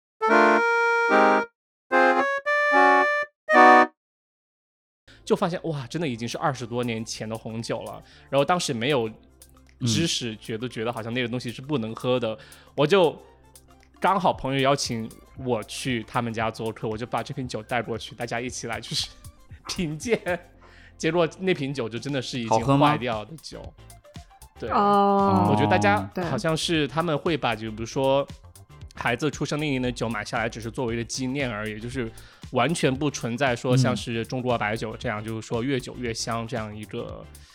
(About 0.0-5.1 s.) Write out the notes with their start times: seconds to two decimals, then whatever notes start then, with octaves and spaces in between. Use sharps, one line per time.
0.22 A4
0.28 A3 D4 F4 A#4
1.10 G#3 C4 D#4 G4
1.92 C4 F4 G#4 C5
2.19 C#5
2.46 D5
2.72 C#4 F#4
3.49 D#5
3.54 B3 D#4 F#4 D5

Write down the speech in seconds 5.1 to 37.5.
就发现哇，真的已经是二十多年前的红酒了。然后当时没有知识，觉得觉得好像那个东西是不能喝的，我就刚好朋友邀请我去他们家做客，我就把这瓶酒带过去，大家一起来就是品鉴。结果那瓶酒就真的是已经坏掉的酒，对，哦，我觉得大家好像是他们会把，就比如说孩子出生那一年的酒买下来，只是作为一个纪念而已，就是完全不存在说像是中国白酒这样，就是说越久越香这样一个